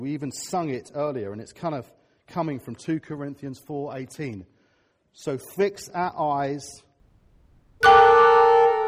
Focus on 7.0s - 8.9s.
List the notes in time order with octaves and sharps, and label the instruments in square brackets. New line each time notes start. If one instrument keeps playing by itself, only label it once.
[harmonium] A4 A#4 [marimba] G5 D6 F#6